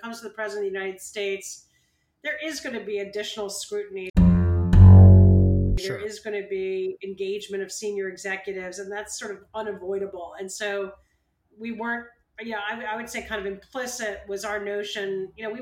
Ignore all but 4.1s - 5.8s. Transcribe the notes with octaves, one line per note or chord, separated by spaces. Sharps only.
F2
F#1